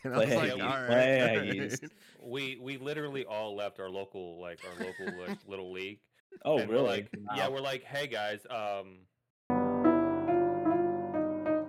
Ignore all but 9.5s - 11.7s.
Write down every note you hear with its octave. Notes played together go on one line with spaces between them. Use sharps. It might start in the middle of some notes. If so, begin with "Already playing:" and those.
Already playing: G1 G2 D#3 F#3 B3
E4
F4
E4
F4
D#4
D#4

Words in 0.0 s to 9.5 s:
And Play I was Heggies, like, all right. play. Heggies. We we literally all left our local like our local like, little league. Oh, really? We're like, yeah, we're like, hey guys, um,